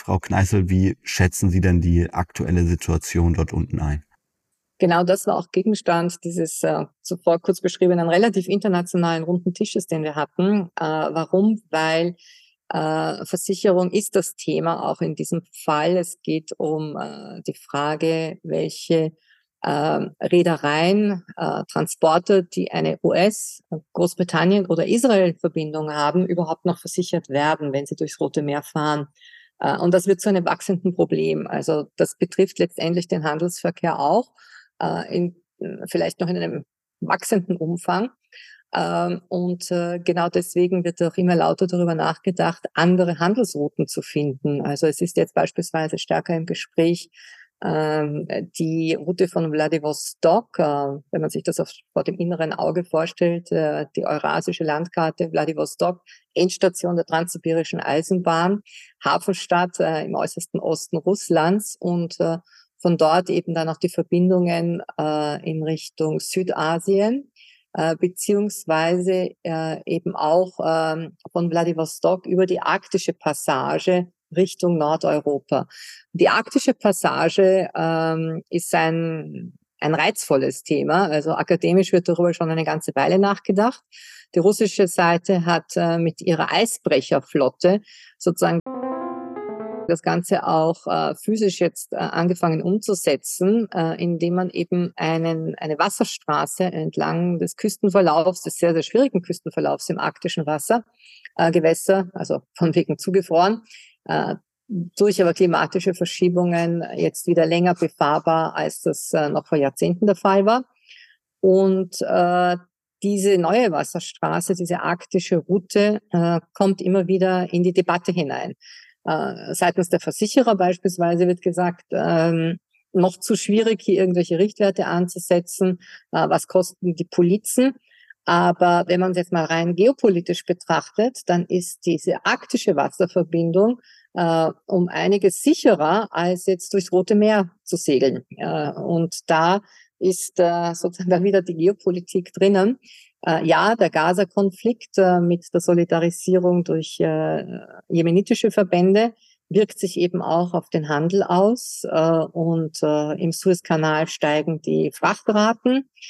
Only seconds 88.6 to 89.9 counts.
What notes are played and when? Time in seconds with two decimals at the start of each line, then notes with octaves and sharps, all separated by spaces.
88.66 C4
88.74 B3
88.83 C4
88.92 E4
89.01 F4
89.36 G#4
89.49 A3
89.60 A3
89.72 B3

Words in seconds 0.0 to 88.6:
Frau Kneißl, wie schätzen Sie denn die aktuelle Situation dort unten ein? Genau das war auch Gegenstand dieses äh, zuvor kurz beschriebenen relativ internationalen runden Tisches, den wir hatten. Äh, warum? Weil äh, Versicherung ist das Thema auch in diesem Fall. Es geht um äh, die Frage, welche Reedereien, äh, Transporter, die eine US, Großbritannien oder Israel-Verbindung haben, überhaupt noch versichert werden, wenn sie durchs Rote Meer fahren. Äh, und das wird zu einem wachsenden Problem. Also das betrifft letztendlich den Handelsverkehr auch, äh, in, vielleicht noch in einem wachsenden Umfang. Ähm, und äh, genau deswegen wird auch immer lauter darüber nachgedacht, andere Handelsrouten zu finden. Also es ist jetzt beispielsweise stärker im Gespräch, ähm, die Route von Vladivostok, äh, wenn man sich das auf, vor dem inneren Auge vorstellt, äh, die eurasische Landkarte Vladivostok, Endstation der transsibirischen Eisenbahn, Hafenstadt äh, im äußersten Osten Russlands und von dort eben dann auch die Verbindungen in Richtung Südasien beziehungsweise eben auch ähm, von Vladivostok über die arktische Passage Richtung Nordeuropa. Die arktische Passage ähm, ist ein, ein reizvolles Thema. Also akademisch wird darüber schon eine ganze Weile nachgedacht. Die russische Seite hat äh, mit ihrer Eisbrecherflotte sozusagen